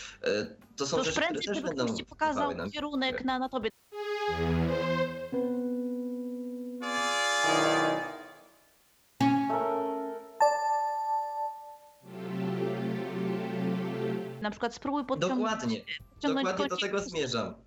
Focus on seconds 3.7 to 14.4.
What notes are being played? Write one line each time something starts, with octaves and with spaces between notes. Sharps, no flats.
G#4
E2
C5
B3 C4 B4
F4 G#4 D5
B1 D#3 E4 G#5
C#4
A3 A#4
D5 A5
C3 F#3 A3 F4 G4 A4